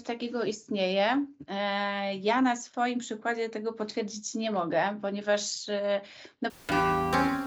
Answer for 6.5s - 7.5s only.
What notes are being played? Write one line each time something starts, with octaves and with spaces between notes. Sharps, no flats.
A1 E2 G2 G4
C4 C#4